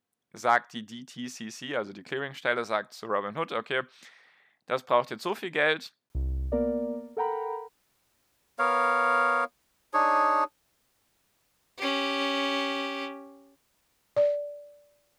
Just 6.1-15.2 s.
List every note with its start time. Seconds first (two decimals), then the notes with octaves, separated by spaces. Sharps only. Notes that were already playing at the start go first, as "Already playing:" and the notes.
6.15 C2
6.52 A#3 B3 A#4 D5
7.17 A4 A#4 F#5 G5 A#5 B5
8.59 B3 A#4 C#5 F5
9.94 D4 D#4 G#4 C#5
11.78 C#4 G4
14.16 D5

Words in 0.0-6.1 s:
sagt die DTCC, also die Clearingstelle, sagt zu Robinhood, okay, das braucht jetzt so viel Geld